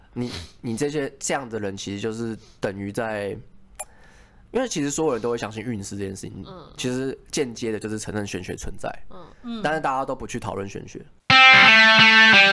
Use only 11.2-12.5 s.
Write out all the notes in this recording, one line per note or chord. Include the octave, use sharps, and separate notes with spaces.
C4
G3
A3
A3
G3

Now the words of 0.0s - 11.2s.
你你这些这样的人，其实就是等于在，因为其实所有人都会相信运势这件事情。嗯，其实间接的就是承认玄学存在。嗯嗯，但是大家都不去讨论玄学，